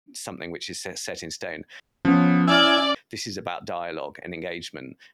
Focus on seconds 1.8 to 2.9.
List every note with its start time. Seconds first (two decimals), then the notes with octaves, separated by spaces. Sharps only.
2.05 F3 B3 C#4
2.47 E4 D5 G#5 E6 F6